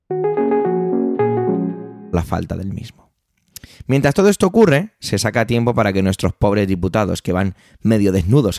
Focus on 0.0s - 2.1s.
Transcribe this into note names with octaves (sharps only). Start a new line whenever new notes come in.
D#3 F#4
G#4
A#3 C#4 G#4
G#4
F3 F#4
A#3 C#4
A#2 G#4
F#4
F3 G#3 C#4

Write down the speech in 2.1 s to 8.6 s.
la falta del mismo. Mientras todo esto ocurre, se saca tiempo para que nuestros pobres diputados, que van medio desnudos